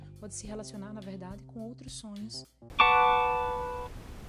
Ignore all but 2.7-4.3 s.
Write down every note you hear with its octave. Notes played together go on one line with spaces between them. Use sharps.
B4 F#5 A5 C#6 D6